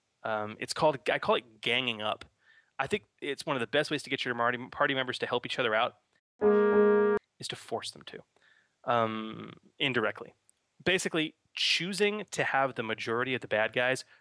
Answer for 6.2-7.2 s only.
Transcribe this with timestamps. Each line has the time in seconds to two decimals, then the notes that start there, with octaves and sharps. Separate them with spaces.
6.41 G#3 A#3
6.72 G#3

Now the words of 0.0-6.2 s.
Um, it's called I call it ganging up. I think it's one of the best ways to get your party, members to help each other out